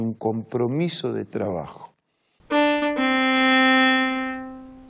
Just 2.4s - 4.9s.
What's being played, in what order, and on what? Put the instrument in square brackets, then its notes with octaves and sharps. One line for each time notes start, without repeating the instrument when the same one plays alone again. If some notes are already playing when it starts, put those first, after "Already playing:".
[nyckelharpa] D4
C4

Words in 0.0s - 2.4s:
un compromiso de trabajo.